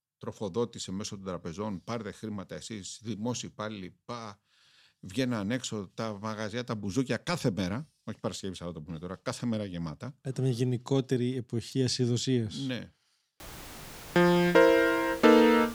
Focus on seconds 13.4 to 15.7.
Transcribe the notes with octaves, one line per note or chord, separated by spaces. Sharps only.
F3
E4 A#4 C5
A#3 D#4 A4 B4